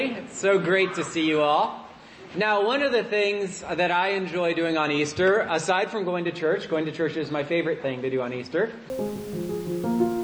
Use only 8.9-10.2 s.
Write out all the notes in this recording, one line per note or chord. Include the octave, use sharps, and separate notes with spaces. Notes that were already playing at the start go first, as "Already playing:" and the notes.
Already playing: C4
G#3
G#3
F3
G#4
F3
A#3
F4